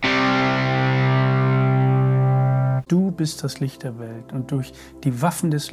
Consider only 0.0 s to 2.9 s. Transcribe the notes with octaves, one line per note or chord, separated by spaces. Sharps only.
C3 G3